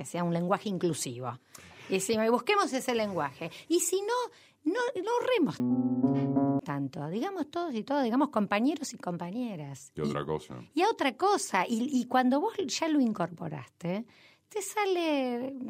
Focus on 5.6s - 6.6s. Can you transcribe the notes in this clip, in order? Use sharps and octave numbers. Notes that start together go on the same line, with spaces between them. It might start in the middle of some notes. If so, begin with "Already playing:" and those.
Already playing: B2
C4
C#3
C#3